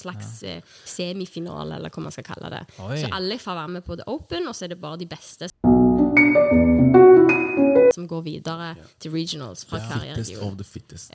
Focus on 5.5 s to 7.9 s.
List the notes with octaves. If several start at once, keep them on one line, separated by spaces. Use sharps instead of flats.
B1
D4
C#7
D5
E2
C3
F#4
E4
D#7
C#4
B4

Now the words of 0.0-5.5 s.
slags eh, semifinale, eller hva man skal kalle det. Oi. Så alle får være med på The Open, og så er det bare de beste